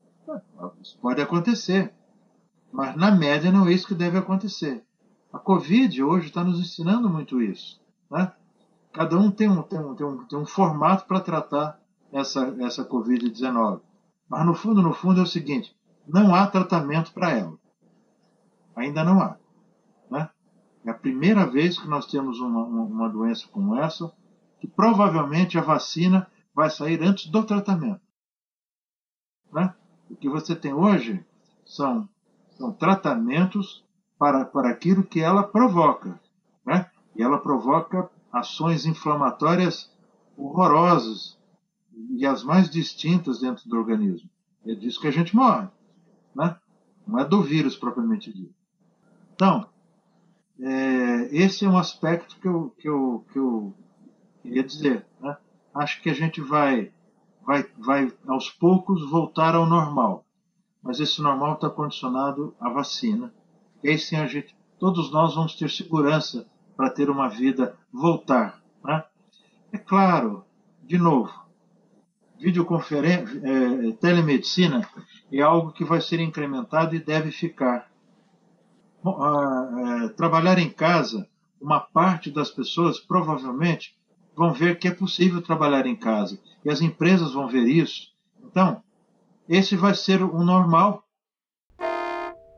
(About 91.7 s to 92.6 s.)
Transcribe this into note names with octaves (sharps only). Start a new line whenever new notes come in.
D#4 F4 G4 G#4 A#4 E5